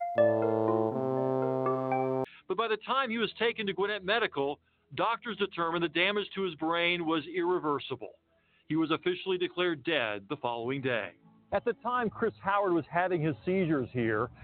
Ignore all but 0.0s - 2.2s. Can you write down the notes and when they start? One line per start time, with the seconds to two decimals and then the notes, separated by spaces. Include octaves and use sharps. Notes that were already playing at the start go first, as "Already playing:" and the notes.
Already playing: F5
0.17 A2 D5
0.42 A#4
0.68 F4
0.92 C3 A#3
1.17 D5
1.42 A#4
1.66 G4
1.92 G5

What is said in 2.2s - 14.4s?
but by the time he was taken to Gwinnett Medical, doctors determined the damage to his brain was irreversible. He was officially declared dead the following day. At the time Chris Howard was having his seizures here,